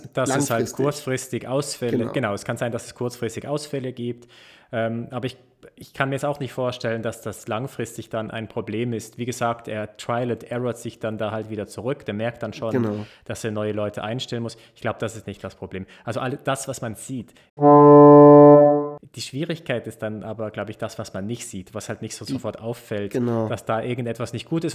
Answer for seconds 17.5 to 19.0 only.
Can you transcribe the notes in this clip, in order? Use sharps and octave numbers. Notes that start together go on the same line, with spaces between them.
D3